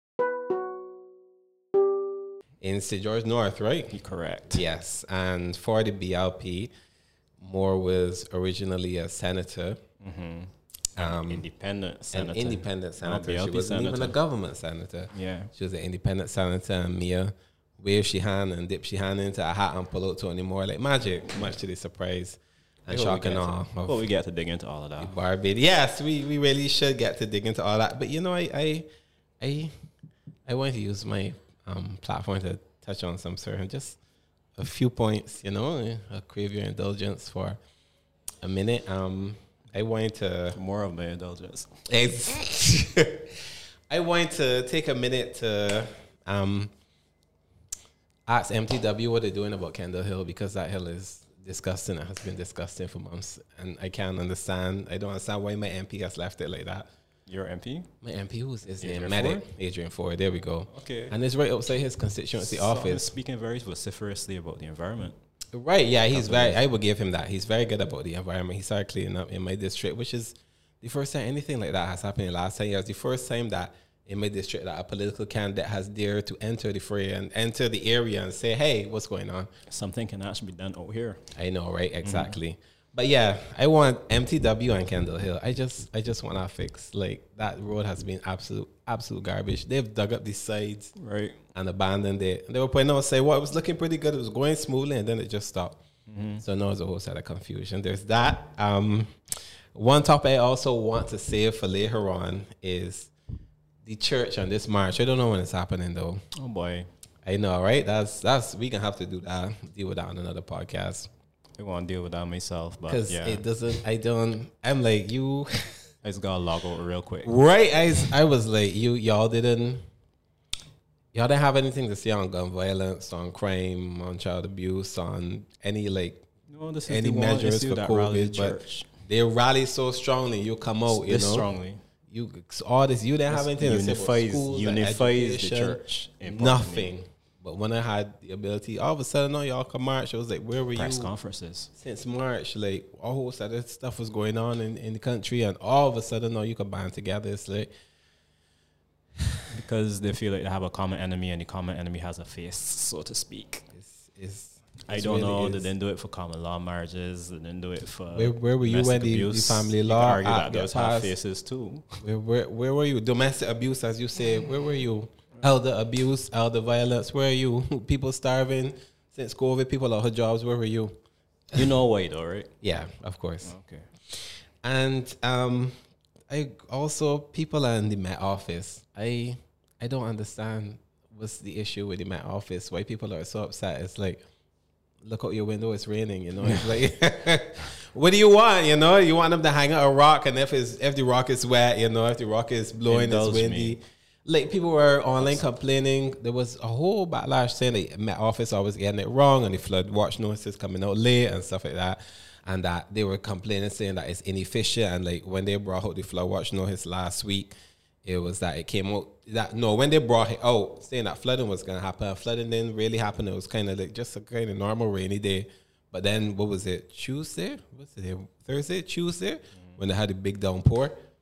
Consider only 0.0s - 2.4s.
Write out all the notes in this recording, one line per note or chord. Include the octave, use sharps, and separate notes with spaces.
B4
F#4
G4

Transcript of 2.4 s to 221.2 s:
in St. George North, right? You correct. Yes, and for the BLP, Moore was originally a senator. Um, Independent an independent senator. She wasn't even a government senator. Yeah. She was an independent senator, and Mia waved she hand and dipped she hand into a hat and pull out Toni Moore like magic, much to the surprise and Before we shock get and to- of we get to dig into all of that. Barbados. Yes, we, we really should get to dig into all that. But you know, I I I, I want to use my um, platform to touch on some certain just a few points. You know, I crave your indulgence for a minute. Um, I want to More of my indulgence. I want to take a minute to um, ask MTW what they're doing about Kendal Hill because that hill is disgusting. It has been disgusting for months, and I can't understand. I don't understand why my MP has left it like that. Your MP? My MP, who's his name? Adrian Medic Ford? Adrian Forde. There we go. Okay. and it's right outside his constituency So office. speaking very vociferously about the environment. Right, yeah, he's very. I would give him that. He's very good about the environment. He started cleaning up in my district, which is the first time anything like that has happened in the last ten years. The first time that in my district that a political candidate has dared to enter the fray and enter the area and say, "Hey, what's going on?" Something can actually be done out here. I know, right? Exactly. But yeah, I want MTW and Kendal Hill. I just, I just want to fix like that road has been absolute, absolute garbage. They've dug up the sides Right. and abandoned it. And they were pointing out, say, well, it was looking pretty good. It was going smoothly, and then it just stopped. So now there's a whole set of confusion. There's that. Um, one topic I also want to save for later on is the church on this march. I don't know when it's happening though. Oh boy. I know, right? That's that's we gonna have to do that. Deal with that on another podcast I want to deal with that myself, but because yeah. it doesn't. I don't. I'm like you. I just gotta log out real quick. Right, I I was like, you y'all didn't y'all didn't have anything to say on gun violence, on crime, on child abuse, on any like No, this is any measures for COVID, but they rally so strongly. You come out, you know, strongly. You all this, you didn't have anything to say about unifies schools and unifies the education, church. Nothing. But when I had the ability, all of a sudden, no, y'all come march. I was like, where were Press you? conferences. since March, like all whole set of stuff was going on in, in the country, and all of a sudden, no, you could band together. It's like, Because they feel like they have a common enemy and the common enemy has a face, so to speak. it's, it's, I don't really know. is. They didn't do it for common law marriages. They didn't do it for. Where- where were you domestic when the- the abuse. family law argue that does have faces too. Where, where, where were you? Domestic abuse, as you say. Where were you? Elder abuse, elder violence. Where are you? People starving since COVID. People out of jobs. Where were you? You know why though, right? Yeah, of course. Okay. And um, I also people are in the Met office. I I don't understand what's the issue with the Met Office? Why people are so upset? It's like, look out your window, it's raining. You know, it's like, what do you want? You know, you want them to hang out a rock, and if it's if the rock is wet, you know, if the rock is blowing, it's windy. me. Like people were online complaining. There was a whole backlash saying that Met Office always getting it wrong, and the flood watch notices coming out late and stuff like that. And that they were complaining, saying that it's inefficient. And like when they brought out the flood watch notice last week, it was that it came out that no, when they brought it out, saying that flooding was gonna happen, flooding didn't really happen. It was kind of like just a kind of normal rainy day. But then what was it? Tuesday? What's it? Thursday? Tuesday? Mm-hmm. When they had a big downpour.